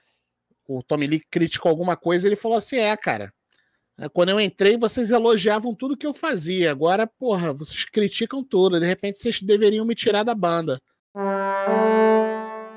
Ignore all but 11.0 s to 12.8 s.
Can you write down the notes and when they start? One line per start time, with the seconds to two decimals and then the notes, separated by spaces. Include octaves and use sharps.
11.17 G3
11.67 A3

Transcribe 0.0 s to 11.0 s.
O Tommy Lee criticou alguma coisa ele falou assim: é, cara. É, quando eu entrei, vocês elogiavam tudo que eu fazia. Agora, porra, vocês criticam tudo. De repente, vocês deveriam me tirar da banda.